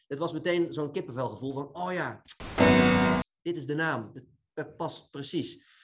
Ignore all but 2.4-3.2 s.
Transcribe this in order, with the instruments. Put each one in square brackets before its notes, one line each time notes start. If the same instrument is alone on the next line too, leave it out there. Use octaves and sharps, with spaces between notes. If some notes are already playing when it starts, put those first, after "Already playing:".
[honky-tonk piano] G#1 F#2 [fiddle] B3 F#4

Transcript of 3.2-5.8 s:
dit is de naam. Het past precies.